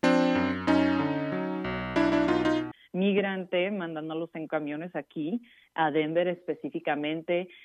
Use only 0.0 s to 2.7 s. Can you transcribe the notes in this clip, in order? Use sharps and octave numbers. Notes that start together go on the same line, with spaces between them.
F3 C4 D4
F#2
F#2 C#4 D#4
D3
F#3
B1
B1 D4 E4
D4 E4
B2 D#4 F4
D#4 F4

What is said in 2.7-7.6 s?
migrante, mandándolos en camiones aquí, a Denver específicamente.